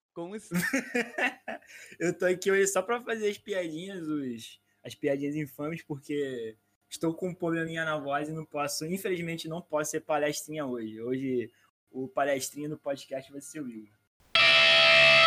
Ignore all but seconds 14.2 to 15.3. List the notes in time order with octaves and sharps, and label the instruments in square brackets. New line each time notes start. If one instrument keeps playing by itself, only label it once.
[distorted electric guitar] D5 E5